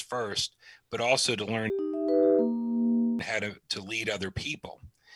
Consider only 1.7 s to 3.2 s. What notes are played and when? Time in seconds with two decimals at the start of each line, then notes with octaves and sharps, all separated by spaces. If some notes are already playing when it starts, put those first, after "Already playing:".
Already playing: G4
1.79 D#4
1.94 E5
2.09 B4
2.23 G4
2.39 A#3